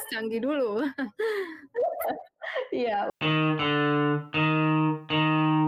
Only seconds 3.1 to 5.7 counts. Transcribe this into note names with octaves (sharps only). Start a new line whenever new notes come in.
D#3
D3
D#3
D#3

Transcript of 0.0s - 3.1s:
secanggih dulu. Iya,